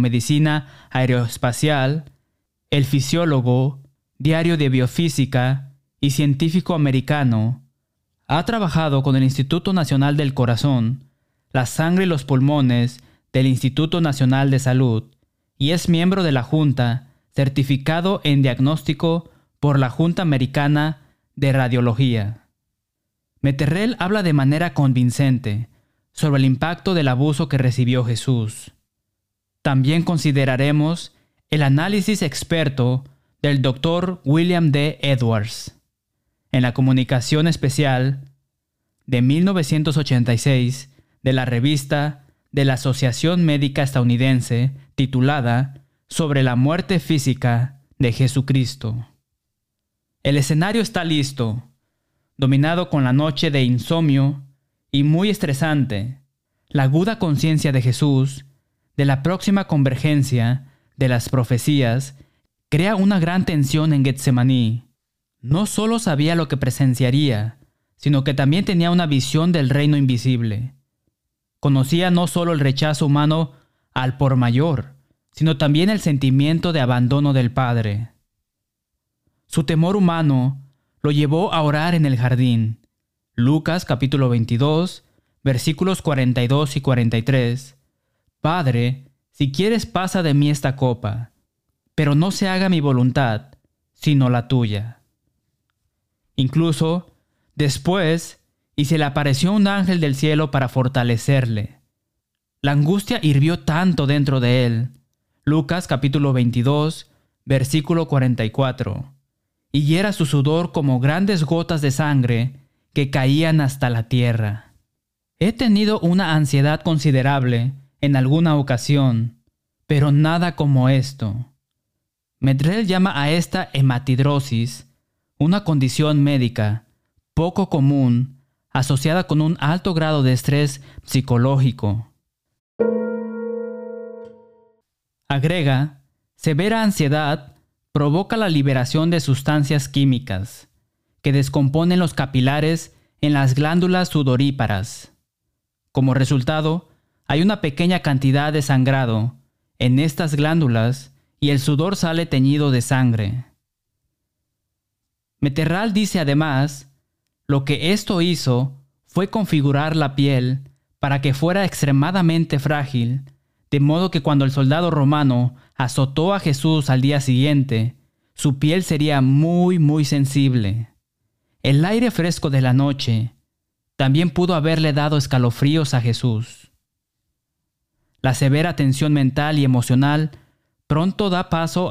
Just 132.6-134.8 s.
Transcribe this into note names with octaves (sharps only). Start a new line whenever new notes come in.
A3 A#4 B4